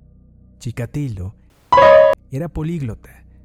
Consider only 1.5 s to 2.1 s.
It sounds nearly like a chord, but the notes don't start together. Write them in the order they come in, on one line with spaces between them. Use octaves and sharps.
B5 C#5 D#5